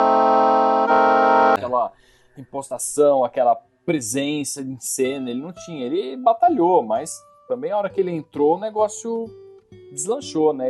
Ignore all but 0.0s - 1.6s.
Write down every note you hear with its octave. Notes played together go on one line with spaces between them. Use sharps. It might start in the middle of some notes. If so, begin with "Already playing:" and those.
Already playing: A3 C4 D#4
A3 C4 D#4 A#4